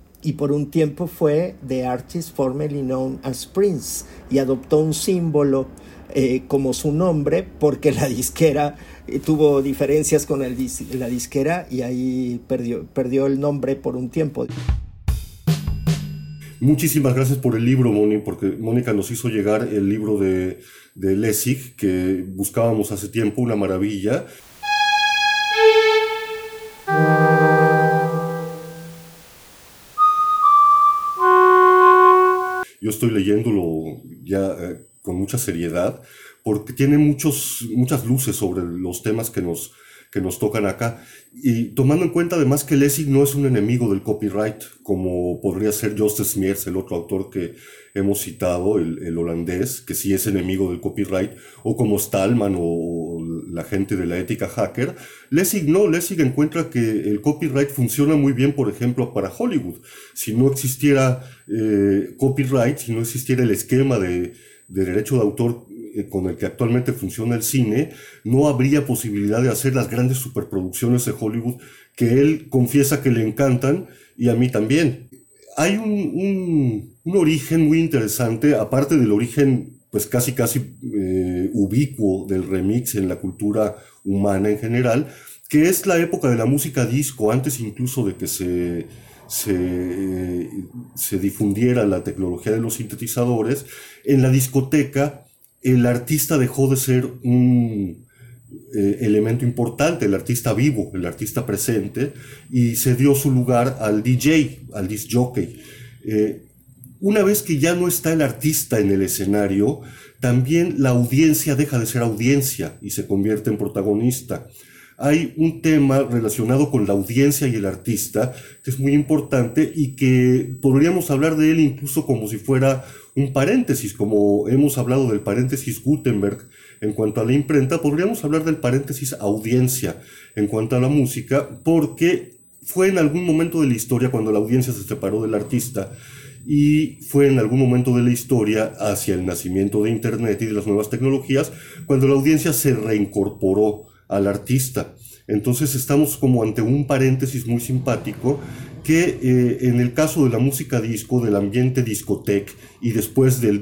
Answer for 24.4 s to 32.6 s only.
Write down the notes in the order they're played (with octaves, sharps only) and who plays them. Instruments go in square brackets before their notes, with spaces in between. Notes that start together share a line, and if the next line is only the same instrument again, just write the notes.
[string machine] G#5
A4
[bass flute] D#3 [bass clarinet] E3 [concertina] G4
[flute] D#6
D6
[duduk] F#4 [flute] C6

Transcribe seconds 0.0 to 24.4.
y por un tiempo fue The Artist Formerly Known as Prince y adoptó un símbolo eh, como su nombre porque la disquera eh, tuvo diferencias con el la disquera y ahí perdió, perdió el nombre por un tiempo. Muchísimas gracias por el libro, Moni, porque Mónica nos hizo llegar el libro de, de Lessig que buscábamos hace tiempo, una maravilla.